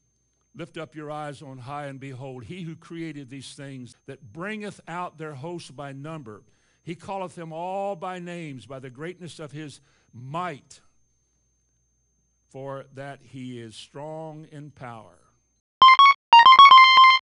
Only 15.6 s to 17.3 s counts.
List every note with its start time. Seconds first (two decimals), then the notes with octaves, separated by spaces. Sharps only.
15.82 C6
15.99 C#6
16.33 A#5
16.46 C6
16.59 C#6
16.71 C6